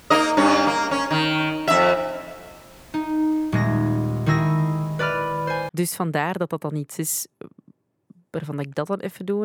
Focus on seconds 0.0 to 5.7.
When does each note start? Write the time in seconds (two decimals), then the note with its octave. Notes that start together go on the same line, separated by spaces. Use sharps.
0.10 A#3 D#4 D#5
0.37 G2 C#4
0.67 A#3
0.91 C#4
1.11 D#3
1.68 F2 E5
2.94 D#4
3.52 D#1 G#3 A#6
4.26 D#3 E4 G#4 E6 A#6
4.99 B4 D5 B5 F6
5.47 C5 G#5